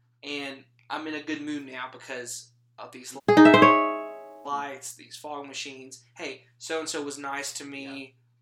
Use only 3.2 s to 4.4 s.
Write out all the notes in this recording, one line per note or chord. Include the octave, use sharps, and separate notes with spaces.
G#4
D#4
E5
C5
C#5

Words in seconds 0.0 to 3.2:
and I'm in a good mood now because of these Mhm.